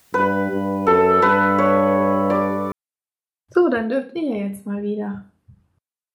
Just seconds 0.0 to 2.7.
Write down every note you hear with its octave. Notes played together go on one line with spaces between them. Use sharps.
G2 B4
G2
F#2 A4
G2 B4
C#5
D5